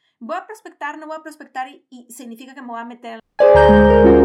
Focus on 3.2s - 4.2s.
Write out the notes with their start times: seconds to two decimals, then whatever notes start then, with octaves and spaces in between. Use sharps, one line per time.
3.39 G#4 C5 D5 G#5
3.55 D2 A#5 G6
3.69 G#3
3.90 A#4
4.03 G#3 C#4 F4 F#4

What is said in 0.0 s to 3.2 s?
voy a prospectar, no voy a prospectar y, significa que me voy a meter en